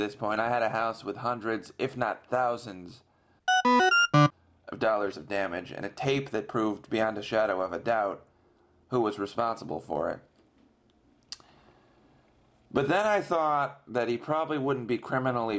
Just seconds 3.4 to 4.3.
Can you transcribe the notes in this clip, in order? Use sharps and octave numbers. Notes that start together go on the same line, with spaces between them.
F#5
B3
F#4
F6
D3